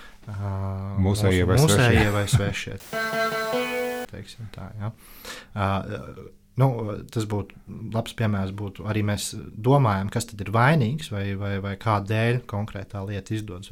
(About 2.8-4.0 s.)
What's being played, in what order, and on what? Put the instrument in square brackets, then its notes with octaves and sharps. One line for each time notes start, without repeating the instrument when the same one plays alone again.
[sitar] A3
A3
A3
B3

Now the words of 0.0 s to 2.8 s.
Mūsējie vai mūsu- mūsējie svešie. vai svešie.